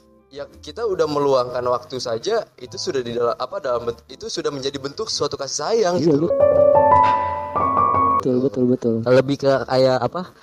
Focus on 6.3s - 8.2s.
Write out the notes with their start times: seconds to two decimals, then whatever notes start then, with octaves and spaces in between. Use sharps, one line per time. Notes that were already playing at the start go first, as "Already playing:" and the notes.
Already playing: C#5
6.40 D5
6.52 C#5
6.57 D5
6.75 A5
6.91 B5
7.56 D6
7.60 C#6
7.77 D6
7.94 C#6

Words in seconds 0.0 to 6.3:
ya kita udah meluangkan waktu saja itu sudah di dalam apa dalam itu sudah menjadi bentuk suatu kasih sayang Iya gitu loh.